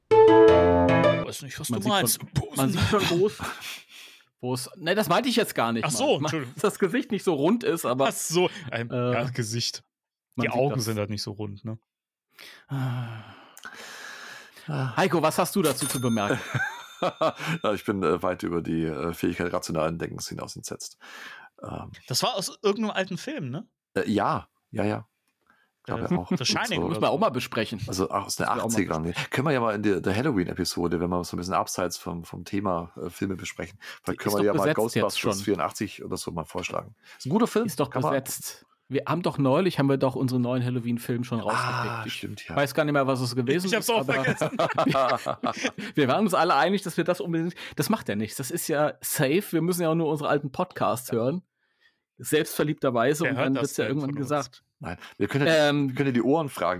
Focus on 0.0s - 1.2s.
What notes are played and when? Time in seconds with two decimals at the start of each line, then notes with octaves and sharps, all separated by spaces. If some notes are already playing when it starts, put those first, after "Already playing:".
0.11 A4
0.28 E4
0.48 F2
0.89 E3
1.04 D5